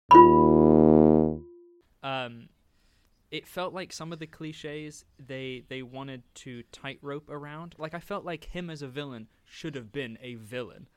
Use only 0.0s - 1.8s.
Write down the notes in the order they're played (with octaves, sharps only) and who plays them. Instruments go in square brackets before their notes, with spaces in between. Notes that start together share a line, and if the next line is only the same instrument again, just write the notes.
[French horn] D#2 [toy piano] F4 B5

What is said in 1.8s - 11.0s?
um it felt like some of the cliches they they wanted to tightrope around. Like I felt like him as a villain should have been a villain.